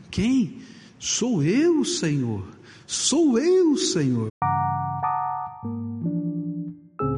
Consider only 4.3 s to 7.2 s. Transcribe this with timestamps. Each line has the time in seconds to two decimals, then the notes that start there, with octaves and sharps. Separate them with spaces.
4.42 G2 C#3 E3 F#5 A#5 D6
5.03 F#5 A5 A#5 D6 D#6
5.63 G#2 A#3
6.01 E3 F3 D4
6.99 C#2 A2 C#3 C4 G#4 E6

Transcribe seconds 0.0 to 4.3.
Quem? Sou eu, Senhor. Sou eu, Senhor.